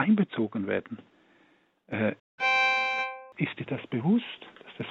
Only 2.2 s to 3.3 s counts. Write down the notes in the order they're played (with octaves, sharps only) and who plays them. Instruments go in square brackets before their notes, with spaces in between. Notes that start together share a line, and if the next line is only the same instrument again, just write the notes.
[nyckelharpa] C5 G5